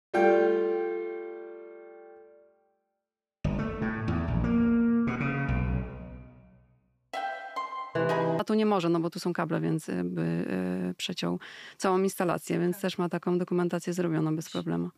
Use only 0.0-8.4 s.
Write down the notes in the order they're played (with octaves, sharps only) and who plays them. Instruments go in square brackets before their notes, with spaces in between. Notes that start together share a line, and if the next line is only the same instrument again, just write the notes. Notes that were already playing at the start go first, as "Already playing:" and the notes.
[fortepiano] G3 A3 F4 G5
[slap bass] G1
A3
A2
E2
A#1
A#3
B2
C#3
B1
[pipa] E5 F5 G5
C6
[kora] C3 E3
[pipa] D#4 G#4 B5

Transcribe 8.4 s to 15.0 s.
a tu nie może, no bo tu są kable, więc by e, przeciął całą instalację, więc też ma taką dokumentację zrobioną bez problemu.